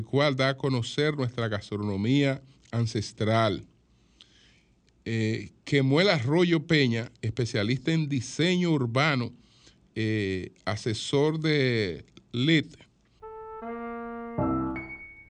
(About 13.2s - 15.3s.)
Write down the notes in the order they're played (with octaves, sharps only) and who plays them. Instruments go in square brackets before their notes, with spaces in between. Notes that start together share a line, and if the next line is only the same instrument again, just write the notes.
[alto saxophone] A4
A#3
[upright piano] C2 E6
C#7